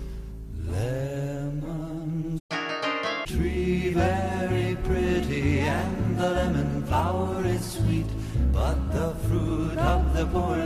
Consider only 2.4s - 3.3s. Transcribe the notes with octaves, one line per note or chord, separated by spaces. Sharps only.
D4 E4 F#4 G#4 A#4
D#4
C#4 D4 G4 A#4 C5 D#5
A3 E4 E5 F5